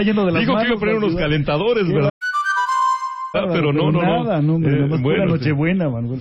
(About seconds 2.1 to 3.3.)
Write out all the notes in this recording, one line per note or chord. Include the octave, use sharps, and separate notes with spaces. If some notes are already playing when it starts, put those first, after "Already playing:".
F#6
D6
G6
B5
C6